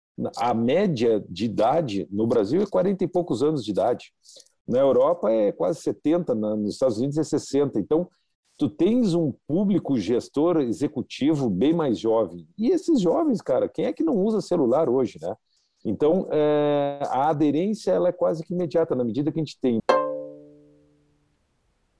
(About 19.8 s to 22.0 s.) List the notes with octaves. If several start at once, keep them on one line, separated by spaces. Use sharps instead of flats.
D3 C5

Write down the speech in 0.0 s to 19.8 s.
A média de idade no Brasil é 40 e poucos anos de idade. Na Europa é quase 70, na, nos Estados Unidos é 60. Então, tu tens um público gestor executivo bem mais jovem. E esses jovens, cara, quem é que não usa celular hoje, né? Então, é, a aderência ela é quase que imediata, na medida que a gente tem